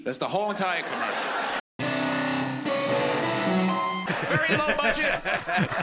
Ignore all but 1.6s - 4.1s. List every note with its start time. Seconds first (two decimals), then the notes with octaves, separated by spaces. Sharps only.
1.80 C3 D4
2.66 D4 C#5
2.89 B2 D3
3.23 G3 E4
3.47 F#3
3.69 C6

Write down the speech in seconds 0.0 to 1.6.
That's the whole entire commercial.